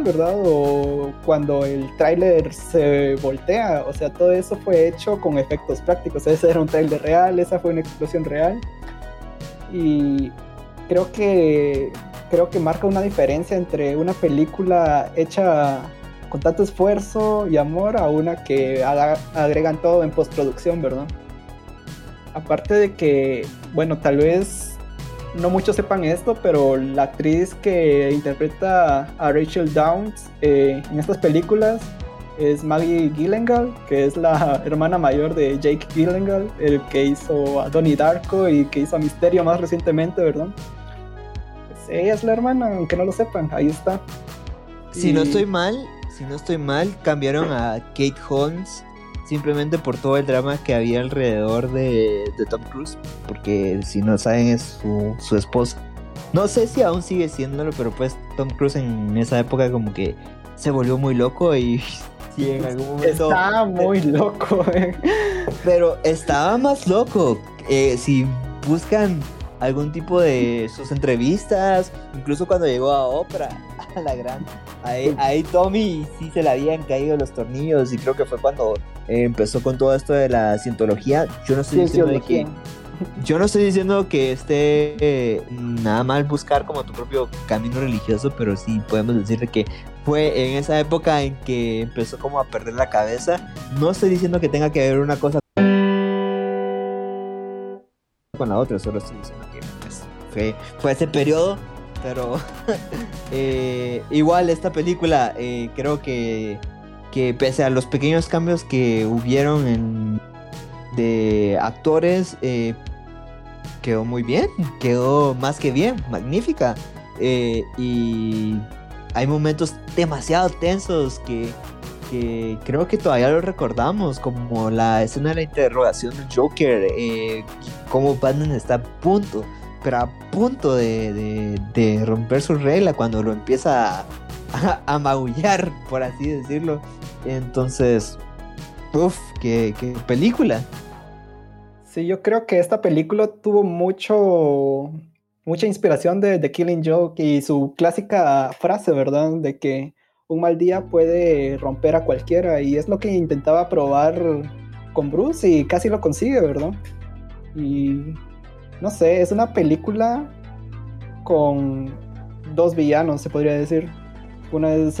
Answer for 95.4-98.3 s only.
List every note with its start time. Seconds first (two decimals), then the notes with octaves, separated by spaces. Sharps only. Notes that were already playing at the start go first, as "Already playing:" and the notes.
95.57 G3 B3